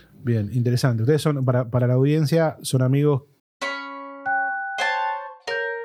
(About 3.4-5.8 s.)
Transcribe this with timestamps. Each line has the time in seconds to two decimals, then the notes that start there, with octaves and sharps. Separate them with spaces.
3.62 C#4 B5 C#6
4.26 G5 F#6
4.78 C5 C#5 A5
5.47 A#4 C#5 G6